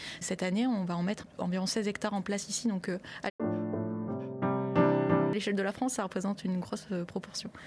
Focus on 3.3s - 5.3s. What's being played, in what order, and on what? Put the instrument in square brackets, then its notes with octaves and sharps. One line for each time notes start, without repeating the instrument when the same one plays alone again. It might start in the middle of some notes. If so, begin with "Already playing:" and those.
[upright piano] A2 F3 A3 D4
A2 F3 A3
C3 G3
C3 G3
C3 E3 G3 D4
C3 E3 G3 D4